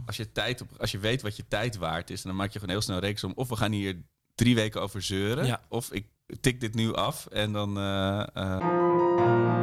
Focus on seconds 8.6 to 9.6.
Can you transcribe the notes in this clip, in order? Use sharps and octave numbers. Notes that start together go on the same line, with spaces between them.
F3 A#5
B5
F3
A#5
A#2 A#5
F3